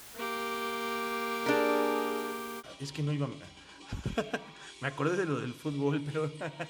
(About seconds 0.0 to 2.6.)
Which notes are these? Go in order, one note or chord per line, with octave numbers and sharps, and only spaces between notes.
A#3 G4
D4 G#4 A#4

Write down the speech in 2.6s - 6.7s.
es que no iba... Me acordé de lo del fútbol, pero